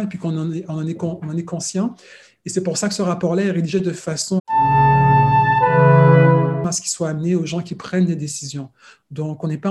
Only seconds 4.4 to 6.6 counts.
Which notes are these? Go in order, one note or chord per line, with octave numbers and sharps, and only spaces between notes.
A#1 C#3 A5
C#3 E3 B4